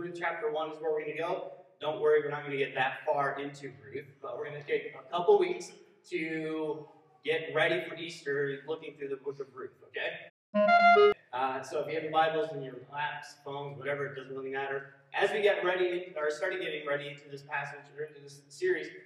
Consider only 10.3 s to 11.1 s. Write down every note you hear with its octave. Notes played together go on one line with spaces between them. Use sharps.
G#3
F5
F5
G#4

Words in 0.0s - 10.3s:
Ruth chapter one is where we're gonna go. Don't worry, we're not gonna get that far into Ruth, but we're gonna take a couple weeks to get ready for Easter, looking through the book of Ruth. Okay.